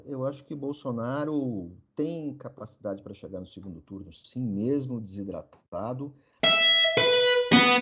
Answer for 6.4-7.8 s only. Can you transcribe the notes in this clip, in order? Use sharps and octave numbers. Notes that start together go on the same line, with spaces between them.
E5
B4
B3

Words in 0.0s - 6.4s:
Eu acho que Bolsonaro tem capacidade para chegar no segundo turno, sim, mesmo desidratado,